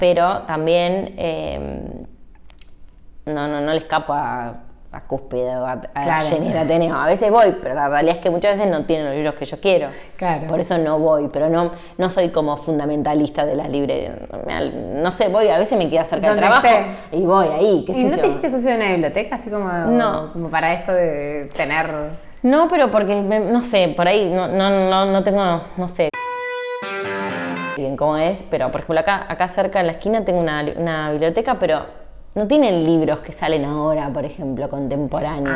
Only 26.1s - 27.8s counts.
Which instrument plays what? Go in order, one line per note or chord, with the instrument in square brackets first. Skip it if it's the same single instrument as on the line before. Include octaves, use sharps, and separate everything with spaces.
[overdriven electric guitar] B4
G3
G2
F2
C5